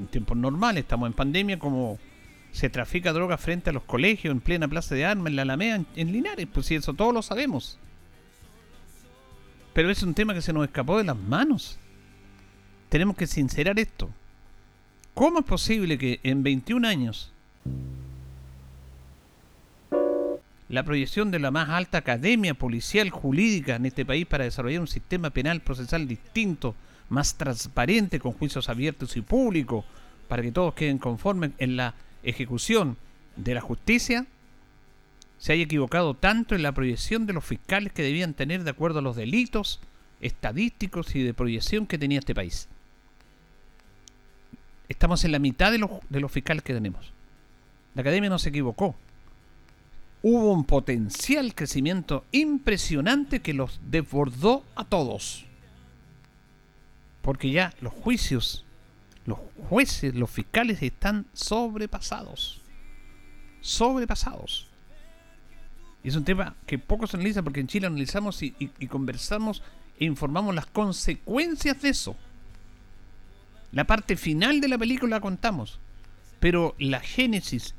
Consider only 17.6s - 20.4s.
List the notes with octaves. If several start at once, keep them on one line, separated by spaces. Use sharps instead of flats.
C2
D4 F4 F#4 B4 C#5 D5